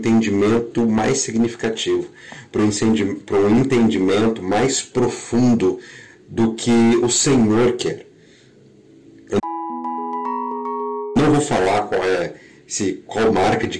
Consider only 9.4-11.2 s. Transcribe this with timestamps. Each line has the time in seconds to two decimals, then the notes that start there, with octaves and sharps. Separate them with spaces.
9.43 E4 G#5 B5
9.70 B3
9.84 G#5 B5
9.98 G#4
10.13 B5
10.25 B3 A#5 C#6
10.51 G#4
10.65 A#5 C#6
10.80 G#4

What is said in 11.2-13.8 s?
não vou falar qual é se qual marca de